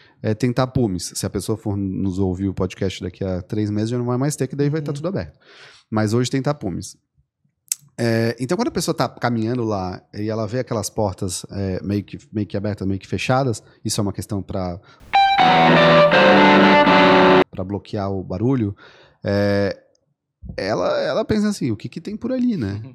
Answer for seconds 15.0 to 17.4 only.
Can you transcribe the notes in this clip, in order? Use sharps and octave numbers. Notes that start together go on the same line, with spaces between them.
G5
E2 C3 F#3 F#5
D5
G2 D3 F#3 C5
D4
D4
F#2 F#3 D4